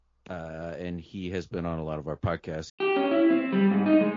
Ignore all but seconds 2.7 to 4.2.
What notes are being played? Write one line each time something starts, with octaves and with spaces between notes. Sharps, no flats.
G4
C#4
E4
C4
G3
G#2
D#4
G#3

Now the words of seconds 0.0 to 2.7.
uh, and he has been on a lot of our podcasts.